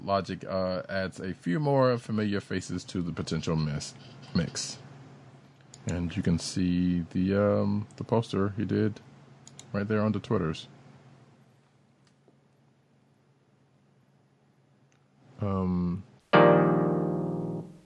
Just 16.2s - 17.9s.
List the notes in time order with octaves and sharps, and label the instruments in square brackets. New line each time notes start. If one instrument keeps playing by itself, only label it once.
[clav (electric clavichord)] A#1 A#2 D#3 G3 A#3 D5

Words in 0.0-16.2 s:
Logic uh, adds a few more familiar faces to the potential mess, mix. And you can see the um, the poster he did right there on the Twitters. Um,